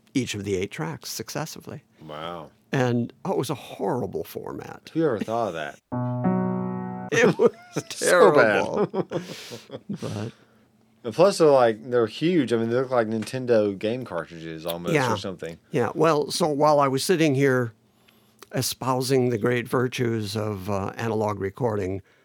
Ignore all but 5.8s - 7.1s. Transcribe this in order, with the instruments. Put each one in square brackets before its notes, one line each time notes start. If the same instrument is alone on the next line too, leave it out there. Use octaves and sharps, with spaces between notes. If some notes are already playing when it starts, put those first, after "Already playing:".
[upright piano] B2
F#3